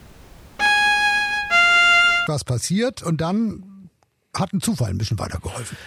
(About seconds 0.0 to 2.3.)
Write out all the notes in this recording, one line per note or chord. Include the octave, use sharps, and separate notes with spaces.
G#5
F5